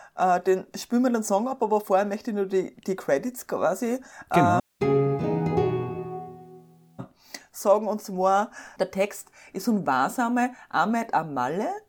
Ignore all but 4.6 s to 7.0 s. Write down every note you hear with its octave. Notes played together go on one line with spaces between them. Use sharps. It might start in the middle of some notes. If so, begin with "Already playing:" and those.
C#3 G#4
E3 B3 D#4
G#4
B2 F#4